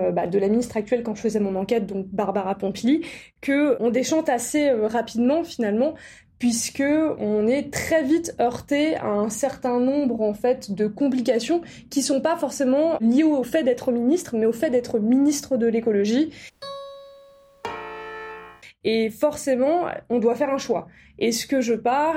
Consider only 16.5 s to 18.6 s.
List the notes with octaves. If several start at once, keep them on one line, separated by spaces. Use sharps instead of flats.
C#5
A#1 A4 A#4